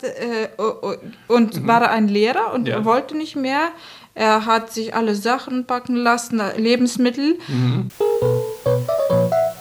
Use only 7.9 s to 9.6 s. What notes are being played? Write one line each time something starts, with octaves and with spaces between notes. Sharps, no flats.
G#4 A#4
B2 A4 B4
B2 B4 C#5
D5 E5
C#5 D#5
A#2 F3 B4 C#5
E5 F#5